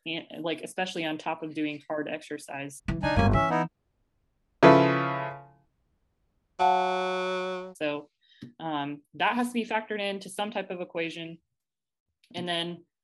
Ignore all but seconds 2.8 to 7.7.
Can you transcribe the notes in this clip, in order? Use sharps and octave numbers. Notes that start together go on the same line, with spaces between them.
E3
D3 D4 D#4 G#5
G1 G#2 A#3 C#4 G#5
E3 C#4 E5
B3 D#4 E4
C#3 F3 E4 A4 B4
F#3 F5 F#5 A5